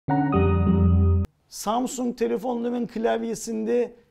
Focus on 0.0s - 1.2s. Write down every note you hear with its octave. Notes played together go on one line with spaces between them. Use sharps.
D3 C#4 F#5 A#5
F2 G3 D#6
F2 G3